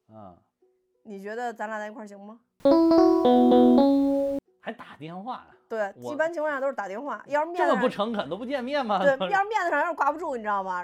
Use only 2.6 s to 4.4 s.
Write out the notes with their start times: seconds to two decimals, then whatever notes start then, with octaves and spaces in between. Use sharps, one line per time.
2.65 C#4
2.71 E4
2.91 E4
2.98 F#4
3.25 B3
3.51 B3
3.78 C#4